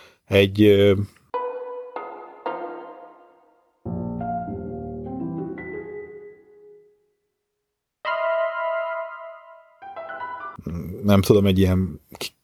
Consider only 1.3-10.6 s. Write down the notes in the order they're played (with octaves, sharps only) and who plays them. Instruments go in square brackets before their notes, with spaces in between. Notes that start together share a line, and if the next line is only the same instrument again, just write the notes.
[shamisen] B4
G#3 F4
F3 D#4 F4
[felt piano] A#1
F5
D#1
C4
E3
F#4
B6
G#4
[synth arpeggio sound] D#5 E5 B5 C6 F6
[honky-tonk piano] G5
E5
F#6
B5
D6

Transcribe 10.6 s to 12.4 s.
nem tudom, egy ilyen